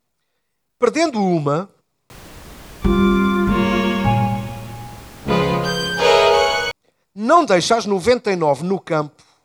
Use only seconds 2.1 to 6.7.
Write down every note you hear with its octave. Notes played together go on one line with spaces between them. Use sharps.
G3 C4 F4 D6
G#3 A#3 C#5
A#2 G#5
C#2 F3 G#3 F4 B4
G6
G#4 A#4 B4 C#5 D#5 E5
C#6 F#6 C#7